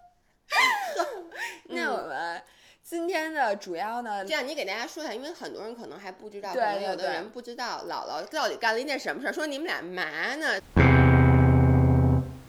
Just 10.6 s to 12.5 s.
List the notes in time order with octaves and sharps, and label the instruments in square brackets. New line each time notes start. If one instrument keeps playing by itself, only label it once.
[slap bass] E2 C3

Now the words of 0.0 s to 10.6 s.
那我们今天的主要呢这，样你给大家说一下，因为很多人可能还不知道，对可能有对对的人不知道姥姥到底干了一件什么事儿。说你们俩嘛呢？